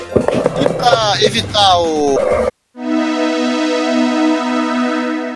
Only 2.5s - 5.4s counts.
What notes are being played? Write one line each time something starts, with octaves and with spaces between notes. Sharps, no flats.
B3 D#4 E5